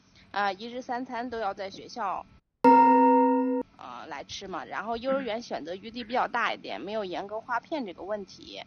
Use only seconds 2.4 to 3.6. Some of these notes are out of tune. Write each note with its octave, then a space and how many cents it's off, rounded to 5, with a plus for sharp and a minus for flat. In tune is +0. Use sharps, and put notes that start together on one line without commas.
C4 +0 B4 +0 A#5 -5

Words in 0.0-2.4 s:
啊、一日三餐都要在学校